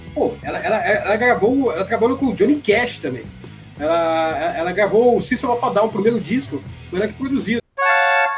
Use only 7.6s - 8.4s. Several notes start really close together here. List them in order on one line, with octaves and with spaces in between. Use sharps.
C#5 F#5 A5 F5